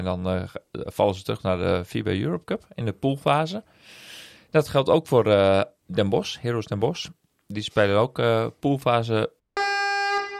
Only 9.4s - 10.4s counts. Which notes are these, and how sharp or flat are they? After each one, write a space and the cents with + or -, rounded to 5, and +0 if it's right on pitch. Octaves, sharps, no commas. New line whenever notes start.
G4 +40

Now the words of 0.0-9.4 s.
dan uh, vallen ze terug naar de FIBA Europe Cup in de poolfase. Dat geldt ook voor uh, Den Bosch, Heroes Den Bosch. Die spelen ook poolfase